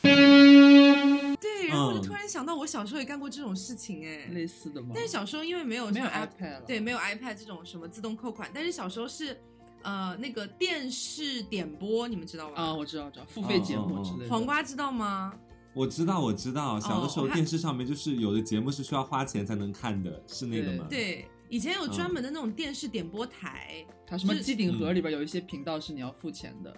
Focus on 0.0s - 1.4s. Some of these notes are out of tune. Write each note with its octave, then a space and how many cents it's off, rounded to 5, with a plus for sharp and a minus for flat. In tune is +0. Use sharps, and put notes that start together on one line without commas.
C#4 +25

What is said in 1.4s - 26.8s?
对，然后我就嗯突然想到我小时候也干过这种事情哎，类似的吗？但是小时候因为没有没有 iPad 了。对，没有 iPad 这种什么自动扣款，但是小时候是，呃，那个电视点播，你们知道吧？啊，我知道，我知道，付费节目之类的。黄瓜知道吗？我知道，我知道，小的时候电视上面就是有的节目是需要花钱才能看的，是那个吗？对，以前有嗯专门的那种电视点播台，它什么机顶盒里边有一些频道是你要付钱的。